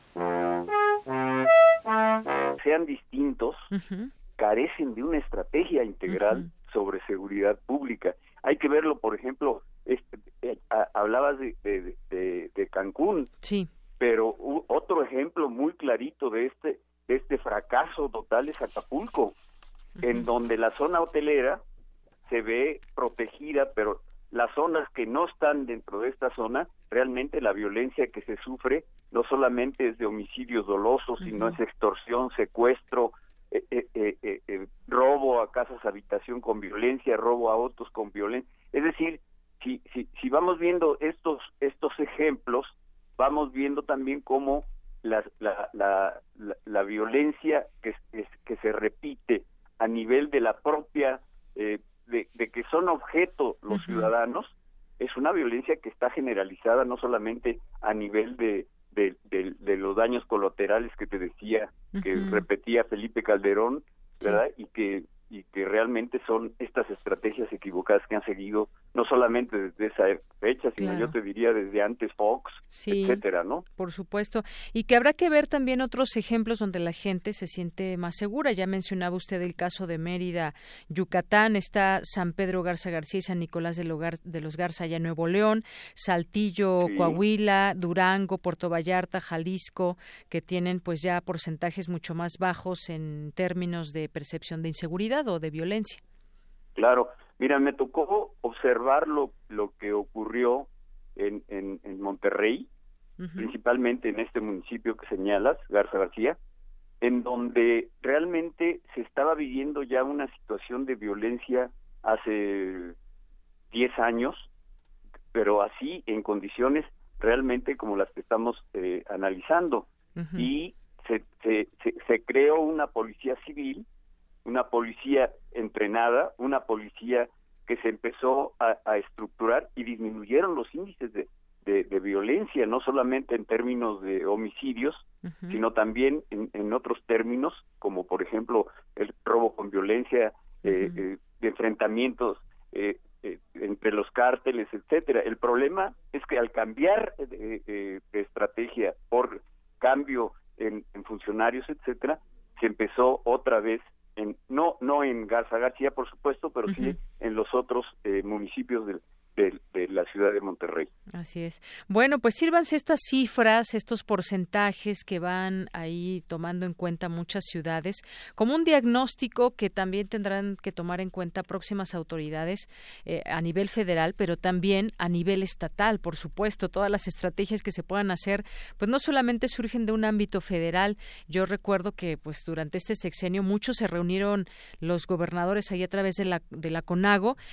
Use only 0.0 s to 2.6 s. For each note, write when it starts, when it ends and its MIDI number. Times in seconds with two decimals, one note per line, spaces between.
0.16 0.59 41
0.68 0.94 68
1.08 1.41 48
1.45 1.73 76
1.86 2.15 57
2.26 2.50 37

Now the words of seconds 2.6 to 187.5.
sean distintos, carecen de una estrategia integral sobre seguridad pública. Hay que verlo, por ejemplo, este, eh, hablabas de, de, Cancún, sí. pero otro ejemplo muy clarito de este, de este fracaso total es Acapulco, en donde la zona hotelera se ve protegida, pero las zonas que no están dentro de esta zona, realmente la violencia que se sufre no solamente es de homicidios dolosos, sino es extorsión, secuestro, eh, eh, eh, robo a casas habitación con violencia, robo a autos con violencia. Es decir, si, si, si vamos viendo estos, estos ejemplos, vamos viendo también cómo la, la, la, la, violencia que, que, se repite a nivel de la propia eh, de, que son objeto los ciudadanos es una violencia que está generalizada no solamente a nivel de, de, los daños colaterales que te decía, que repetía Felipe Calderón, ¿verdad? Y que y que realmente son estas estrategias equivocadas que han seguido no solamente desde esa fecha, sino yo te diría desde antes Fox, etcétera, ¿no? Por supuesto, y que habrá que ver también otros ejemplos donde la gente se siente más segura. Ya mencionaba usted el caso de Mérida, Yucatán, está San Pedro Garza García y San Nicolás de, de los Garza allá en Nuevo León, Saltillo, Coahuila, Durango, Puerto Vallarta, Jalisco, que tienen pues ya porcentajes mucho más bajos en términos de percepción de inseguridad o de violencia. Claro, mira, me tocó observar lo, lo que ocurrió en, en, Monterrey, principalmente en este municipio que señalas, Garza García, en donde realmente se estaba viviendo ya una situación de violencia hace 10 años, pero así en condiciones realmente como las que estamos eh, analizando. Y se, se, se, creó una policía civil una policía entrenada, una policía que se empezó a, estructurar y disminuyeron los índices de, de, violencia, no solamente en términos de homicidios, sino también en, otros términos, como por ejemplo el robo con violencia, eh, eh, de enfrentamientos eh, entre los cárteles, etcétera. El problema es que al cambiar de, estrategia por cambio en, en funcionarios, etcétera, se empezó otra vez no no en Garza García por supuesto pero sí en los otros eh, municipios del, de, la ciudad de Monterrey. Así es. Bueno, pues sírvanse estas cifras, estos porcentajes que van ahí tomando en cuenta muchas ciudades, como un diagnóstico que también tendrán que tomar en cuenta próximas autoridades eh, a nivel federal, pero también a nivel estatal, por supuesto. Todas las estrategias que se puedan hacer, pues no solamente surgen de un ámbito federal. Yo recuerdo que, pues durante este sexenio, muchos se reunieron los gobernadores ahí a través de la, de la CONAGO